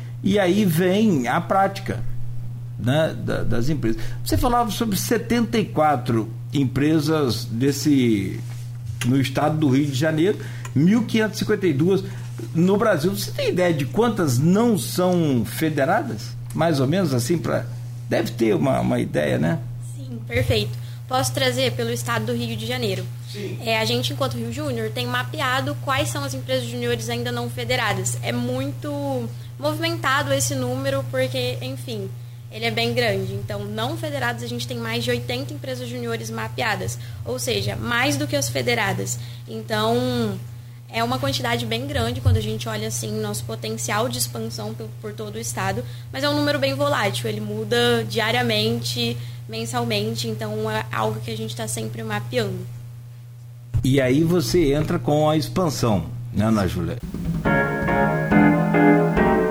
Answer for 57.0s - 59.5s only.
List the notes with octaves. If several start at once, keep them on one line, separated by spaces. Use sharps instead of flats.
F#3
F3
E3
D#3
D3 G#3 C#4 F4 A#4 C#5
D3
D#3 G#3 C#4 F4 A#4 C#5
E3 G#3 B3 D4 F4 G#4
G#3 B3 D4 F4 G#4
F#3 A3 C4 D#4 G4